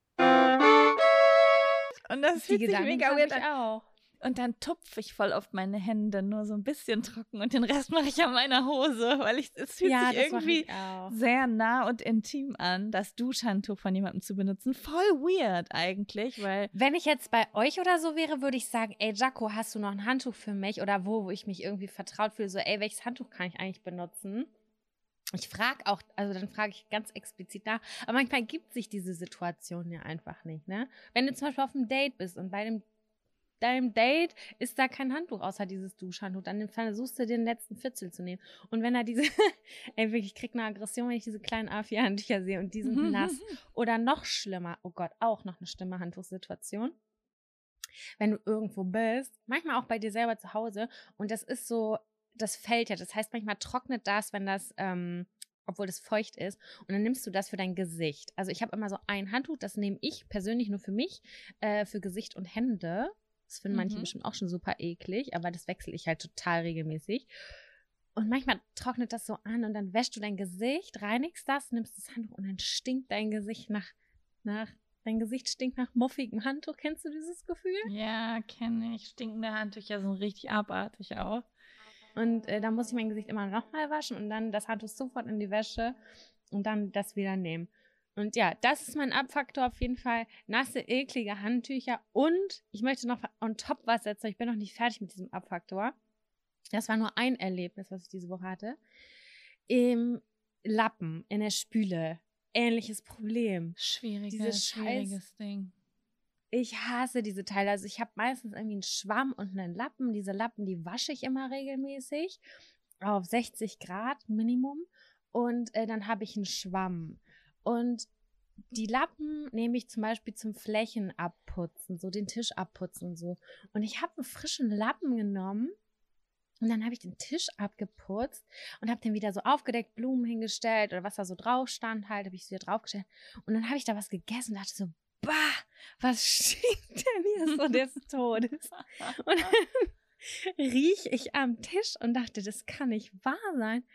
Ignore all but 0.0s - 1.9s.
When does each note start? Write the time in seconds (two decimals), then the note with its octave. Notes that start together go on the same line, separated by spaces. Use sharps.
0.19 E3 C4 F4
0.60 D4 A4 C#6
0.99 C#5 E5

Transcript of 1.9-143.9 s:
Und das fühlt sich mega weird an. auch. Und dann tupfe ich voll auf meine Hände, nur so ein bisschen trocken und den Rest mache ich an meiner Hose, weil ich, es fühlt ja, sich irgendwie sehr nah und intim an, das Duschhandtuch von jemandem zu benutzen. Voll weird eigentlich, weil Wenn ich jetzt bei euch oder so wäre, würde ich sagen, ey Jaco, hast du noch ein Handtuch für mich? Oder wo, wo ich mich irgendwie vertraut fühle, so, ey, welches Handtuch kann ich eigentlich benutzen? Ich frage auch, also dann frage ich ganz explizit nach, aber manchmal gibt sich diese Situation ja einfach nicht, ne? Wenn du zum Beispiel auf einem Date bist und bei dem deinem Date ist da kein Handtuch außer dieses Duschhandtuch, dann versuchst du den letzten Fitzel zu nehmen. Und wenn er diese, ey wirklich, ich krieg eine Aggression, wenn ich diese kleinen A4-Handtücher sehe und die sind nass. Oder noch schlimmer, oh Gott, auch noch eine schlimme Handtuchsituation. wenn du irgendwo bist, manchmal auch bei dir selber zu Hause und das ist so, das fällt ja. Das heißt, manchmal trocknet das, wenn das, ähm, obwohl das feucht ist. Und dann nimmst du das für dein Gesicht. Also ich habe immer so ein Handtuch, das nehme ich persönlich nur für mich, äh, für Gesicht und Hände. Das finden mhm. manche bestimmt auch schon super eklig, aber das wechsle ich halt total regelmäßig. Und manchmal trocknet das so an und dann wäschst du dein Gesicht, reinigst das, nimmst das Handtuch und dann stinkt dein Gesicht nach, nach, dein Gesicht stinkt nach muffigem Handtuch. Kennst du dieses Gefühl? Ja, kenne ich. Stinkende Handtücher sind richtig abartig auch. Und äh, da muss ich mein Gesicht immer nochmal waschen und dann das Handtuch sofort in die Wäsche und dann das wieder nehmen. Und ja, das ist mein Abfaktor auf jeden Fall. Nasse, eklige Handtücher. Und ich möchte noch on top was setzen. Ich bin noch nicht fertig mit diesem Abfaktor. Das war nur ein Erlebnis, was ich diese Woche hatte. Im Lappen, in der Spüle. Ähnliches Problem. Schwieriges, Dieses schwieriges Ding. Ich hasse diese Teile. Also ich habe meistens irgendwie einen Schwamm und einen Lappen. Diese Lappen, die wasche ich immer regelmäßig auf 60 Grad Minimum. Und äh, dann habe ich einen Schwamm. Und die Lappen nehme ich zum Beispiel zum Flächen abputzen, so den Tisch abputzen und so. Und ich habe einen frischen Lappen genommen und dann habe ich den Tisch abgeputzt und habe den wieder so aufgedeckt, Blumen hingestellt oder was da so drauf stand halt, habe ich wieder draufgestellt. Und dann habe ich da was gegessen und dachte so, bah, was stinkt denn hier so des Todes? Und dann riech ich am Tisch und dachte, das kann nicht wahr sein.